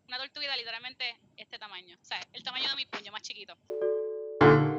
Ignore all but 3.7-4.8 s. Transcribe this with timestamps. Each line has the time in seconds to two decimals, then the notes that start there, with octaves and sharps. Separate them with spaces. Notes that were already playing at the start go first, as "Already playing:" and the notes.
Already playing: F#4 A4 D5
3.82 F#4 A4 D5
4.41 A#2 D3 D#4 G4 A#4 F#5